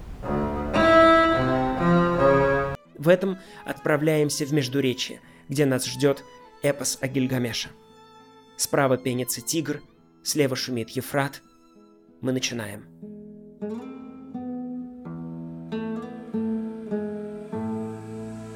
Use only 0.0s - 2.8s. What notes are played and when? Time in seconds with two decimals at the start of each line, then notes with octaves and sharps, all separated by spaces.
0.22 D2
0.73 E4
1.34 C3
1.76 F3
2.17 C#3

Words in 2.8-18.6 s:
В этом отправляемся в Междуречье, где нас ждет эпос о Гильгамеше. Справа пенится тигр, слева шумит Ефрат. Мы начинаем.